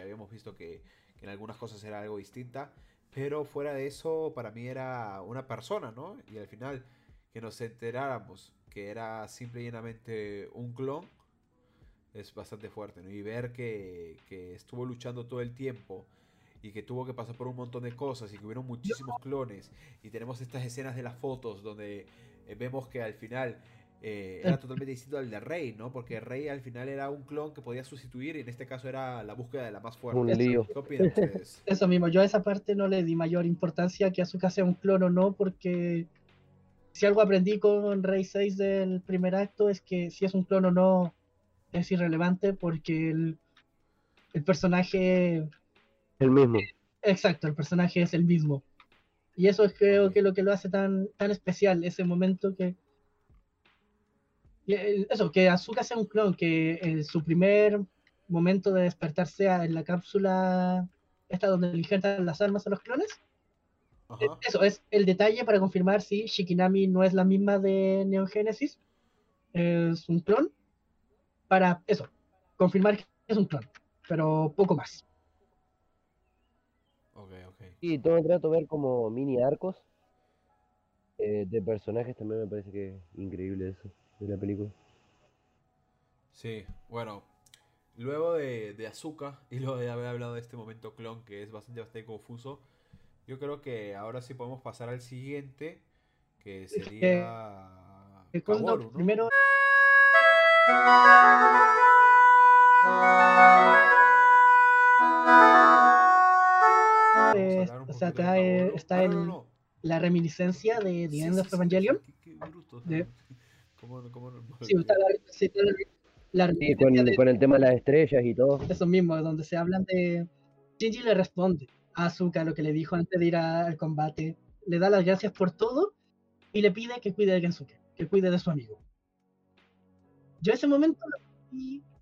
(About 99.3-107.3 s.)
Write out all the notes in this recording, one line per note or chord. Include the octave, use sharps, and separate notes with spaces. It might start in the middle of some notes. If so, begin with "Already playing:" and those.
Already playing: C#5
E5
B3 F#4 F#5
B5
C#5
A4
A4
B4
A4
B4
F#3 B3 F#4
F#5
A5
F#5
E5
B4
C#5
B4
B3 E4
B4
A4
F#4
A4
A3 C#4 F#4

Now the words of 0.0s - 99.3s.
habíamos visto que, que en algunas cosas era algo distinta. Pero fuera de eso, para mí era una persona, ¿no? Y al final, que nos enteráramos que era simple y llanamente un clon, es bastante fuerte, ¿no? Y ver que, que estuvo luchando todo el tiempo y que tuvo que pasar por un montón de cosas y que hubieron muchísimos clones y tenemos estas escenas de las fotos donde eh, vemos que al final eh, era totalmente distinto al de Rey, ¿no? Porque Rey al final era un clon que podía sustituir y en este caso era la búsqueda de la más fuerte. Un Eso. lío. ¿Qué opinan ustedes? Eso mismo, yo a esa parte no le di mayor importancia que Asuka sea un clon o no, porque si algo aprendí con Rey 6 del primer acto es que si es un clon o no es irrelevante porque el, el personaje, El mismo. exacto, el personaje es el mismo. Y eso es creo que lo que lo hace tan, tan especial, ese momento que... eh, Eso, que Asuka sea un clon, que en su primer momento de despertar sea en la cápsula esta donde le injertan las almas a los clones. Eh, Ajá. Eso es el detalle para confirmar si Shikinami no es la misma de Neon Genesis. Es un clon. Para eso, confirmar que es un clon. Pero poco más. Ok, ok. Y todo el rato ver como mini arcos eh, de personajes también me parece que es increíble eso de la película. Sí, bueno, luego de, de Azuka y luego de haber hablado de este momento clon que es bastante, bastante confuso, yo creo que ahora sí podemos pasar al siguiente, que sería eh, Kaworu, ¿no? primero